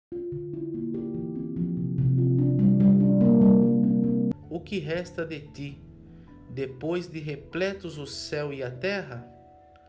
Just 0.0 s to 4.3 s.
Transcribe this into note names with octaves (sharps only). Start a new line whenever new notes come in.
F4
D3
E4
A#3
G4
E3
C4
F3
C3
C3
F4
D4
G3
G3
D4
A#3
G3
G3
C4
G3